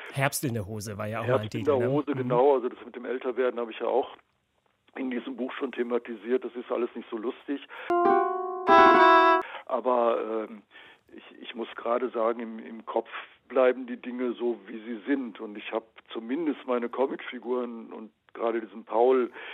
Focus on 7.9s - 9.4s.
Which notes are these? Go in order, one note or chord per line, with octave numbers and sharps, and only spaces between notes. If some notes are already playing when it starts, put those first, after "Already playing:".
Already playing: F4
F#4 G4
E4 G4
F#4
F4
E4 F#4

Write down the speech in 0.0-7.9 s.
Herbst in der Hose war ja auch Herbst mal ein Titel. in der ne? Hose, ne? genau, also das mit dem Älterwerden habe ich ja auch in diesem Buch schon thematisiert. Das ist alles nicht so lustig,